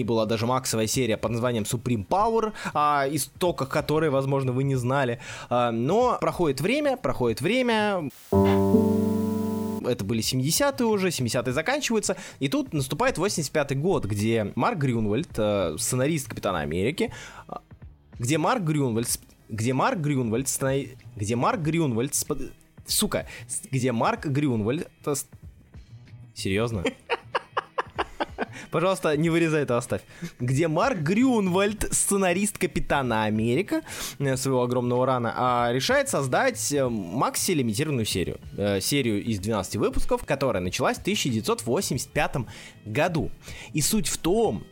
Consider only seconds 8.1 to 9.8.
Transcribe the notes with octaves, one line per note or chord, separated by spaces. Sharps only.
G2
A3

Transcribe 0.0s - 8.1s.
была даже максовая серия под названием Supreme Power, а истоках которой, возможно, вы не знали. А, но проходит время, проходит время,